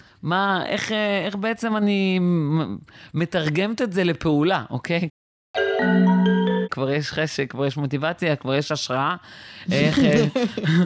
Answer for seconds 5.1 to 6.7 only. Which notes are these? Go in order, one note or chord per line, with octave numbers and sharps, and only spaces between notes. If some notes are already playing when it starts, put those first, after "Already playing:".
G4 A4 C#5 E5 F#5
F#3 B3
A#5
A4
B4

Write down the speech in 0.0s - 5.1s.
מה, איך, אה, איך בעצם אני מתרגמת את זה לפעולה, אוקיי?